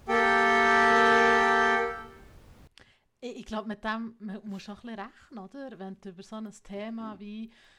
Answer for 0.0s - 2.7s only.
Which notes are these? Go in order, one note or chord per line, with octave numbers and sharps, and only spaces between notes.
A#3 G4 A4 G5